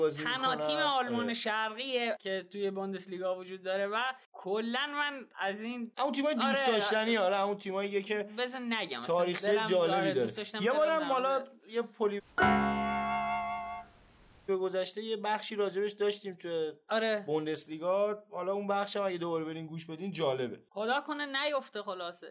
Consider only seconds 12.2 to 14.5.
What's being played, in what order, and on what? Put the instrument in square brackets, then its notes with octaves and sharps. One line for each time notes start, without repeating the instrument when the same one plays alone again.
[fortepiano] C#2 F#4 F#6 [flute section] F5 A5 C#6